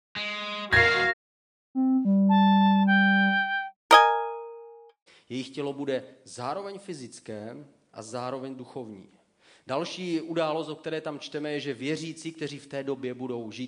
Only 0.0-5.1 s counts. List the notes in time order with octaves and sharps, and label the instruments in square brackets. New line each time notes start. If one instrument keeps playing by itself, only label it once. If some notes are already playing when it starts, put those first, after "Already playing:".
[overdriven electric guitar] G#3
[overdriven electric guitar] E2 G#3 [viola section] F#4 A#4 F5 [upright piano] G#6 C7 [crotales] A#6
[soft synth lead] C4
G3
[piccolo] A5
G5
[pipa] A#4 D#5 G#5